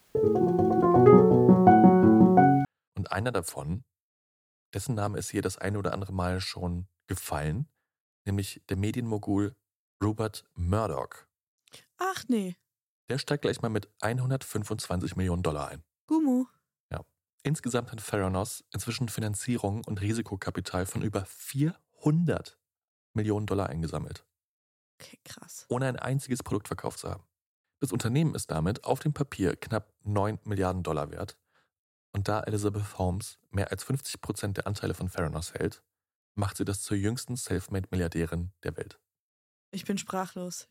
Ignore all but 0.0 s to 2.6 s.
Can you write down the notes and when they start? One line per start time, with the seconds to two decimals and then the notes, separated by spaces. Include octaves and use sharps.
0.15 A4
0.22 A2 G#4
0.35 F#4
0.41 F3
0.47 F#4
0.59 A2 F#4
0.70 F#4
0.77 F3
0.82 F4
0.94 B2 F#4
1.06 G#4
1.12 F#3
1.18 A4
1.31 B2
1.49 F#3
1.66 A2 F#5
1.84 F#3
2.03 A2
2.20 F#3
2.37 C#3 F#5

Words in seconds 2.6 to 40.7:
Und einer davon, dessen Name ist hier das eine oder andere Mal schon gefallen, nämlich der Medienmogul Rupert Murdoch. Ach nee. Der steigt gleich mal mit 125 Millionen Dollar ein. Gumu. Ja. Insgesamt hat Theranos inzwischen Finanzierung und Risikokapital von über 400 Millionen Dollar eingesammelt. Okay, krass. Ohne ein einziges Produkt verkauft zu haben. Das Unternehmen ist damit auf dem Papier knapp 9 Milliarden Dollar wert. Und da Elizabeth Holmes mehr als 50 Prozent der Anteile von Theranos hält, macht sie das zur jüngsten Selfmade-Milliardärin der Welt. Ich bin sprachlos.